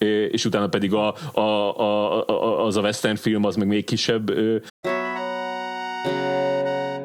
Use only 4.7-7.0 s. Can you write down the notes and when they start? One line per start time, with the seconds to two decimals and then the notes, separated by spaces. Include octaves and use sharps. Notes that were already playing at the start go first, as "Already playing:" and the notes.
4.84 F#3 B3 F#4 C#5 E5
5.04 B5
5.15 F#5 A#5
6.05 C#3 F#3 B3
6.65 F#5 A#5